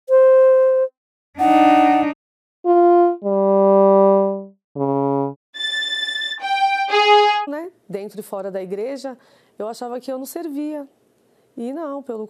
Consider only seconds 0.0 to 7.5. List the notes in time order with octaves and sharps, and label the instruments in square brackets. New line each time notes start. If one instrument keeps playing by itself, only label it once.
[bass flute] C5
[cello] D4 D#4 [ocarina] F#5
[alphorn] F4
G3
C#3
[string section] A6
G5
G#4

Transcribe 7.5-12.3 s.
né, dentro e fora da igreja, eu achava que eu não servia. E não, pelo,